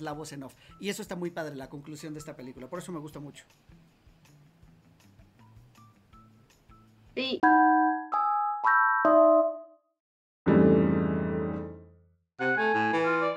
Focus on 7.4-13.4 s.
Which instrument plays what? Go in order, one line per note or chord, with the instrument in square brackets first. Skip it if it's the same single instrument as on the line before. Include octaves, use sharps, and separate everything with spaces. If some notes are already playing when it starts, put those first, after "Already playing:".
[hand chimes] D#4 F#5 B5 G6 G#6
G#5 D#6 E6
A5 B5 C#6 E6 G6 A#6
D#4 D5 E5 C6 D#6
[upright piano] F2 G#2 C#3 E3 G3 A3
[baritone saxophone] C3 [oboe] F#5
[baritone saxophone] A3 [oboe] G#5
[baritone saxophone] A2
E3
[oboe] F4
D5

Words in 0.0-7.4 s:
la voz en off. Y eso está muy padre, la conclusión de esta película, por eso me gusta mucho. Sí,